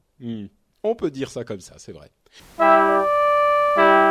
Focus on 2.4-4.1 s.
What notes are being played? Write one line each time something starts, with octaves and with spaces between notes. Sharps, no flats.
G3 E4 G4 E5
D5
G3 E4 G4